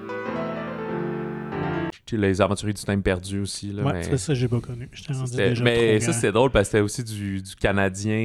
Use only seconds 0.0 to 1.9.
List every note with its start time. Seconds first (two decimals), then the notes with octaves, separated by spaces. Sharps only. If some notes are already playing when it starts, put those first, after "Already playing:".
Already playing: A2 G3
0.09 B4
0.25 E2 B2 A3 C4 C5
0.36 E5
0.46 E5
0.56 D5
0.67 C5
0.78 A4
0.89 D2 C3 F3 A3
1.52 G1 F2 D3 G4
1.63 F4
1.73 E4